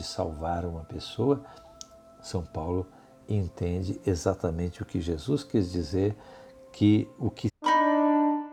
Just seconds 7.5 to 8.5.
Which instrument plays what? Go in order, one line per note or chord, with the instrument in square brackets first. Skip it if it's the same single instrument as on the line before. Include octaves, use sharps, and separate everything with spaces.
[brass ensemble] D4 [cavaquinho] D#4 B5 C#6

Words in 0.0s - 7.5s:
salvar uma pessoa, São Paulo entende exatamente o que Jesus quis dizer, que o que